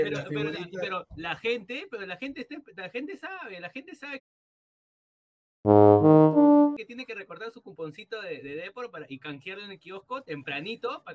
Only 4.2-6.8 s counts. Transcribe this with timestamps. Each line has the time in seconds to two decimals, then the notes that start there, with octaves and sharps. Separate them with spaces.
5.66 G#2
6.02 D#3
6.34 D4